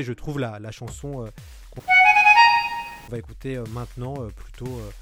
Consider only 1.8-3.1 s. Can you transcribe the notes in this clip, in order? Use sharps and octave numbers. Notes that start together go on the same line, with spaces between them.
F#5
G#5
G#5
G#5
A#5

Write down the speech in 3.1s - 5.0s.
va écouter maintenant plutôt